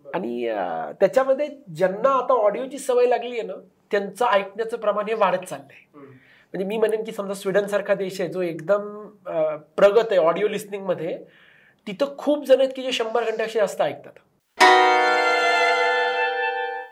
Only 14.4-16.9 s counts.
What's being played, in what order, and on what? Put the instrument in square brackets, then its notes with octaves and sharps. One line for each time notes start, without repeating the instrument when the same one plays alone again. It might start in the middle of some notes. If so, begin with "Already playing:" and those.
[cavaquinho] D#4 F#4 B5 [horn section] A#4 G5 A5 [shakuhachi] B4 [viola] F5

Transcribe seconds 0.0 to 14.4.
आणि त्याच्यामध्ये ज्यांना आता ऑडिओची सवय लागली आहे ना त्यांचं ऐकण्याचं प्रमाण हे वाढत चाललंय. म्हणजे मी म्हणेन की समजा स्वीडन सारखा देश आहे जो एकदम प्रगत आहे ऑडिओ लिस्निंगमध्ये तिथं खूप जण आहेत की जे शंभर घंट्यापेक्षा जास्त ऐकतात.